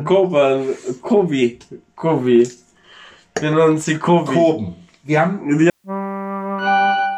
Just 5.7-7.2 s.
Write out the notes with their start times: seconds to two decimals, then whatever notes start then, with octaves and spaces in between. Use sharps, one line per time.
5.87 G3
6.60 G5 F#6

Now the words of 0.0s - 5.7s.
Koban, Kobi, Kobi. Wir nennen sie Kobi. Proben. Wir haben... Die